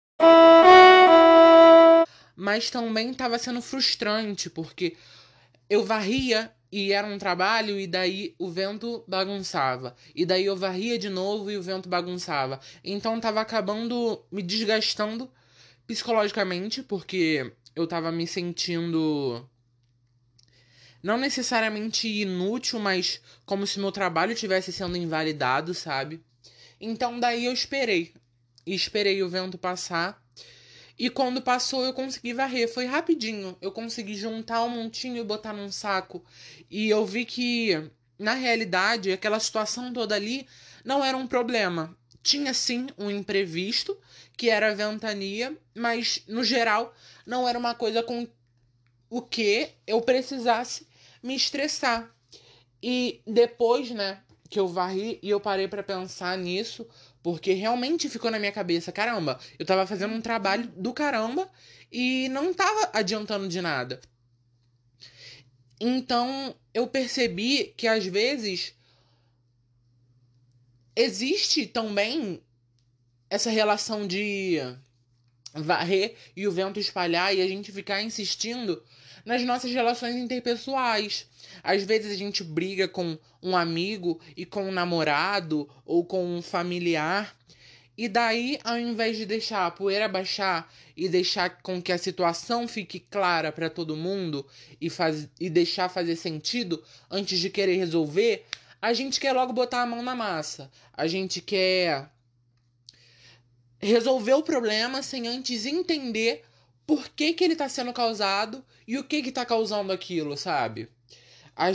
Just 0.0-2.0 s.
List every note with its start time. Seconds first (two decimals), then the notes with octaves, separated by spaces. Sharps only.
0.21 E4
0.65 F#4
1.10 E4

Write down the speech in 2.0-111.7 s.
mas também tava sendo frustrante, porque eu varria e era um trabalho e daí o vento bagunçava. E daí eu varria de novo e o vento bagunçava. Então tava acabando me desgastando psicologicamente, porque eu tava me sentindo não necessariamente inútil, mas como se meu trabalho tivesse sendo invalidado, sabe? Então daí eu esperei. E esperei o vento passar e quando passou, eu consegui varrer. Foi rapidinho. Eu consegui juntar um montinho e botar num saco. E eu vi que, na realidade, aquela situação toda ali não era um problema. Tinha sim um imprevisto, que era a ventania, mas no geral não era uma coisa com o que eu precisasse me estressar. E depois, né, que eu varri e eu parei para pensar nisso, porque realmente ficou na minha cabeça, caramba, eu tava fazendo um trabalho do caramba e não tava adiantando de nada. Então eu percebi que às vezes existe também essa relação de varrer e o vento espalhar e a gente ficar insistindo nas nossas relações interpessoais. Às vezes a gente briga com um amigo e com um namorado ou com um familiar. E daí, ao invés de deixar a poeira baixar e deixar com que a situação fique clara para todo mundo e, faz, e deixar fazer sentido antes de querer resolver, a gente quer logo botar a mão na massa. A gente quer resolver o problema sem antes entender por que, que ele está sendo causado e o que está causando aquilo, sabe? A